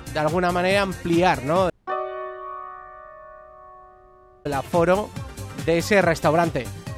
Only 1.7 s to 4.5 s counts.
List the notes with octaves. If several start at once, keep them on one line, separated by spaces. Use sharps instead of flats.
F#4 D5 D#5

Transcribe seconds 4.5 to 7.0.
el aforo de ese restaurante.